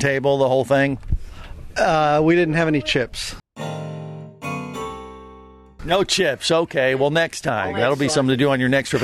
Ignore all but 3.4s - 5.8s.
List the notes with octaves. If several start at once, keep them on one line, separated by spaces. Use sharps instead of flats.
A2 C3 D#3 G3 D4 F4
F#2 D3 B3 F5 C#6 D#6
C2 G4 A4 C#5 B5